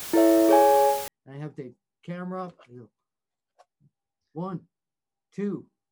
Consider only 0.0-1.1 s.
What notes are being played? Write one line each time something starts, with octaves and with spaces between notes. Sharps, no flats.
E4 A4 C#5 E5
G#4 C#5 G#5